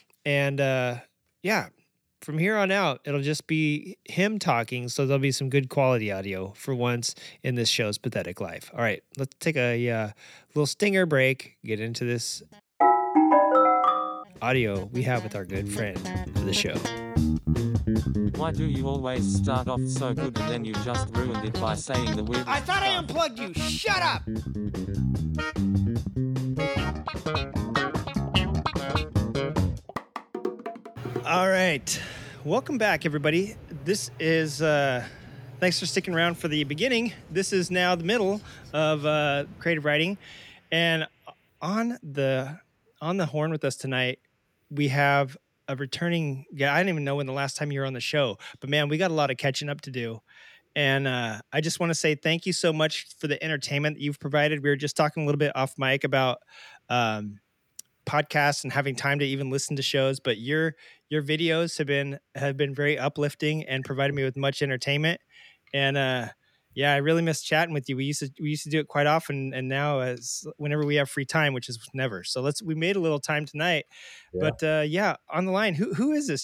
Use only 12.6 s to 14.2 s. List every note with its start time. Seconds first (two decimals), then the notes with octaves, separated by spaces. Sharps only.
12.80 F4 F#4 A#4 F5 G#5
13.15 D#4 G5 A#5
13.31 C#4 D5 D#5 G5 A#5 B5
13.51 C5 E6
13.65 F#5
13.84 D6 D#6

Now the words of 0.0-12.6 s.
And uh, yeah, from here on out, it'll just be him talking. So there'll be some good quality audio for once in this show's pathetic life. All right, let's take a uh, little stinger break, get into this